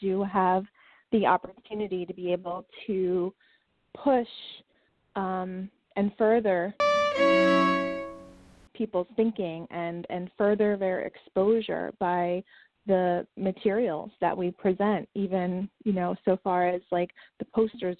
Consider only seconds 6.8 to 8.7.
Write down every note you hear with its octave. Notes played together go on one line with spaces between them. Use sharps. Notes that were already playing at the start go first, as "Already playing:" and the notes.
Already playing: D5
F#3 C#4 E4 C#5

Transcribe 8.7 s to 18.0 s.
people's thinking and and further their exposure by the materials that we present even you know so far as like the posters